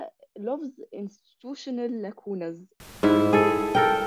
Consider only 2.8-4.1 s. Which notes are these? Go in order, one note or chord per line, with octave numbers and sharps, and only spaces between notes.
G#2 E4 E5
G#4 A4
A4 A#4 G5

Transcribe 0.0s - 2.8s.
ال institutional lacunas.